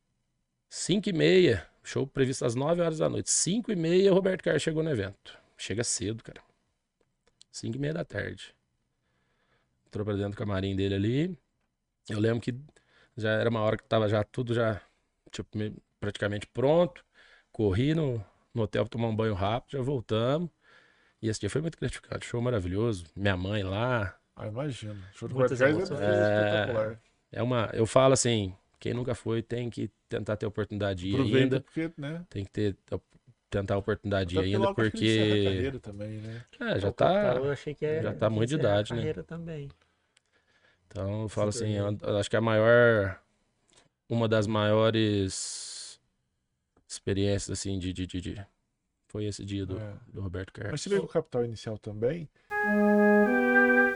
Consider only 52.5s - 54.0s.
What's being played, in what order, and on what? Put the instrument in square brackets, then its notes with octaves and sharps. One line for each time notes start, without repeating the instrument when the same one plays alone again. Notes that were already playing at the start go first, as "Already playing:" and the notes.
Already playing: [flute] G#4
[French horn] G#3
[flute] G#4
[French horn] B3 [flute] G4